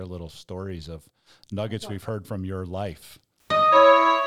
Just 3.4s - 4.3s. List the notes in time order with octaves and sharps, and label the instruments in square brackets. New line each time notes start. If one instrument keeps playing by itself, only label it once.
[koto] D#5
[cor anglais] E4 [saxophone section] C#5